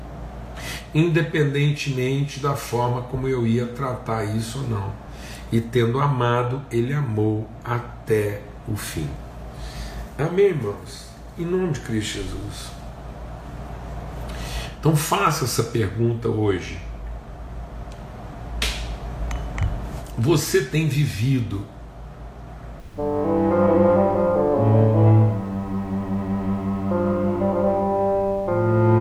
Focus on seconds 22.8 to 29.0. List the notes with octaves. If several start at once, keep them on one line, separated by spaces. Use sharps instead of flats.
G2 D3
E3
F3
E3
F3
G3
F3
D3
A2 C#3
D3
A2 E3
G2
F3
G3
F3
G3
A2 F3